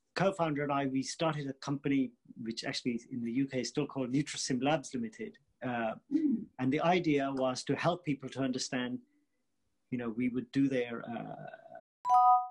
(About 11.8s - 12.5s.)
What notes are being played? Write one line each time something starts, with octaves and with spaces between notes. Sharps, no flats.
F#5 B5 D#6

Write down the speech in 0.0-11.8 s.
co-founder and I, we started a company which actually in the UK is still called Nutrisim Labs Limited. Uh, mm. And the idea was to help people to understand, you know, we would do their, uh,